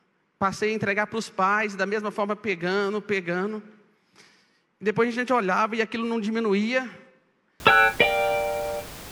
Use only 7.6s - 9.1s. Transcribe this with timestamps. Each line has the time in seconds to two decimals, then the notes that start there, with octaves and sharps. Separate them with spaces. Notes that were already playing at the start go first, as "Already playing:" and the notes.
7.67 A4 C#5 G5 E6 F#6
8.00 A#4 D5 F5 G5